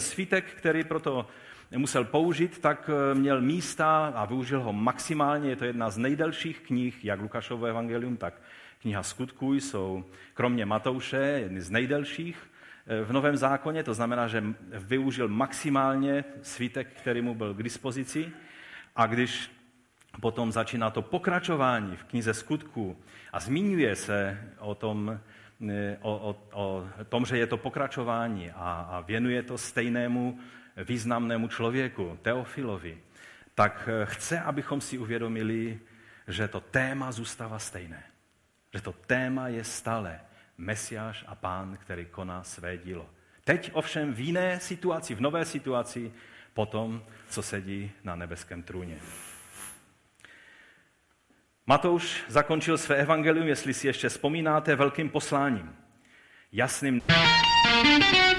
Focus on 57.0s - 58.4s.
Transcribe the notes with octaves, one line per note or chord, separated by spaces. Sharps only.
E3
A#4
A#5
A#3
D4
G4
F#4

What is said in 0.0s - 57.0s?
svítek, který proto musel použít, tak eh, měl místa a využil ho maximálně. Je to jedna z nejdelších knih, jak Lukášovo evangelium, tak kniha skutků jsou kromě Matouše jedny z nejdelších v Novém zákoně, to znamená, že využil maximálně svítek, který mu byl k dispozici. A když potom začíná to pokračování v knize skutků a zmiňuje se o tom, o, o, o tom že je to pokračování a, a věnuje to stejnému významnému člověku, Teofilovi, tak chce, abychom si uvědomili, že to téma zůstává stejné. Že to téma je stále Mesiáš a pán, který koná své dílo. Teď ovšem v jiné situaci, v nové situaci, po tom, co sedí na nebeském trůně. Matouš zakončil své evangelium, jestli si ještě vzpomínáte, velkým posláním. Jasným